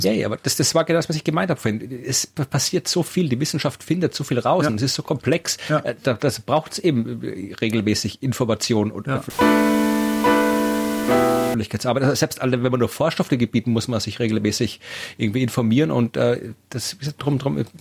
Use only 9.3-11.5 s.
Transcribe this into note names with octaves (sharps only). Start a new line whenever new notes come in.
A3 D4 B4
A3 D4 B4
B2 B3 E4 G4